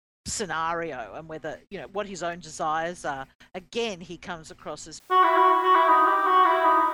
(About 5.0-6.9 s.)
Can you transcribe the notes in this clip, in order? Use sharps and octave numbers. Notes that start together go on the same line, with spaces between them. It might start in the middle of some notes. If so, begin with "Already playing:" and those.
F#4
E4
F#4
F#4
E4
D#4
G4
F#4
E4
D#4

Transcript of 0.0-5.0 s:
scenario and whether you know what his own desires are again he comes across as